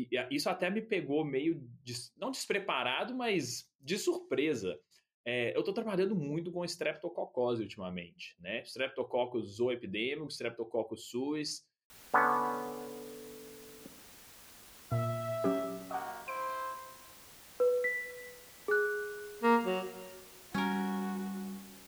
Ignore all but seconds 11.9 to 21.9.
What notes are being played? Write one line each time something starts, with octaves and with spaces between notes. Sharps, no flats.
D3 B3 C#4
A#2 E5
F#3 C#4 G4
A#3 F#4 G4 D#5 F#5
E4 C5 D7
B4
B6
G#4 F#6
A#3
F#3
G3 C#4 F#4 A#4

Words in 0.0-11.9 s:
isso até me pegou meio não despreparado, mas de surpresa. É, eu estou trabalhando muito com streptococose ultimamente, né? Streptococcus zooepidêmicos, streptococcus suis,